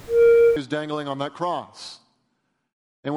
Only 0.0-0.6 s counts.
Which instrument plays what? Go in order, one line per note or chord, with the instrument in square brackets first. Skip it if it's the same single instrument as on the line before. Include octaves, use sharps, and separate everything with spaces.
[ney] A#4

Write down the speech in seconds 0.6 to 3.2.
was dangling on that cross. And